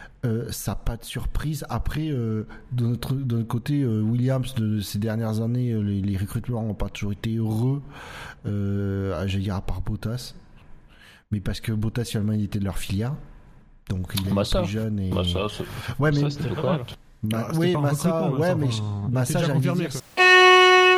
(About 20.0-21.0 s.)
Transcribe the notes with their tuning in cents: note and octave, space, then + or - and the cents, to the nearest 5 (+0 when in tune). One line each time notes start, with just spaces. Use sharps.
F#4 -10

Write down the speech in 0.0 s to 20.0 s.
Euh, ça pas de surprise. Après, euh, de notre côté, euh, Williams de ces dernières années, les, recrutements n'ont pas toujours été heureux. Euh, j'allais dire à part Bottas, mais parce que Bottas finalement il était de leur filière, donc il est Massa. plus jeune et Bah, ça, c'est- ouais mais Ça, Ma- Ah, oui, pas Massa, recrutement, ouais, Massa, mais enfin, Massa, déjà confirmé, dire, quoi.